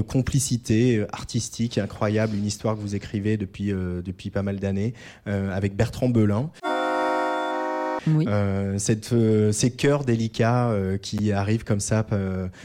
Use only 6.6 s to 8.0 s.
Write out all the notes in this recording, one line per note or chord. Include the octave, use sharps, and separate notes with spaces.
C4 D#4 F#4 F5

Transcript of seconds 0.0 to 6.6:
complicité artistique incroyable, une histoire que vous écrivez depuis euh, depuis pas mal d'années euh, avec Bertrand Belin.